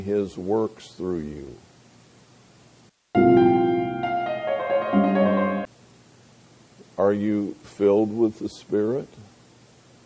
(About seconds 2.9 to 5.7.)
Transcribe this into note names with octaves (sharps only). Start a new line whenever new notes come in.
C2 A#2 F3 C4 F5
G5
F5
D#5
C#5
C5
C#5
D#5
G2 G3 C#4 F5
D#5
C#5
C5
C5